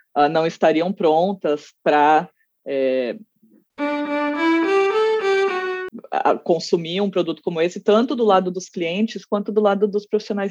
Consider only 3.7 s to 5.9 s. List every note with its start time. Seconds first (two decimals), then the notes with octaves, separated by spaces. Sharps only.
3.79 D4
4.08 D4
4.36 E4
4.65 G4
4.93 A4
5.22 G4
5.50 F#4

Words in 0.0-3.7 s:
uh, não estariam prontas para é,